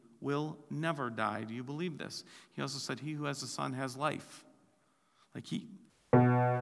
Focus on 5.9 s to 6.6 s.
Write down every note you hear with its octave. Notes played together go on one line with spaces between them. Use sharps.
B2